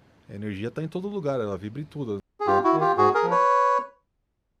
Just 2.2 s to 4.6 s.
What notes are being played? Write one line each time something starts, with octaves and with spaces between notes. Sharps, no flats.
G#4
G2 F4 G4
E4 F#4
D#3
F4 G4
G#2 F#4 G#4
G#4 A#4
F3
B4 C#5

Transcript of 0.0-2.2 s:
A energia está em todo lugar, ela vibra em tudo.